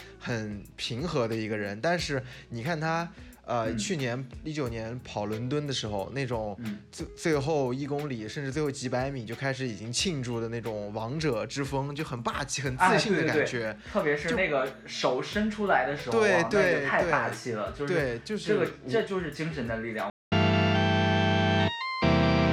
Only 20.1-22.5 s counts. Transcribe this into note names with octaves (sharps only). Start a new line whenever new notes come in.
G2 E3 A3 F5
F5
G5
A#5
C6
E2 C3 E3 G3 A#3 D6
D6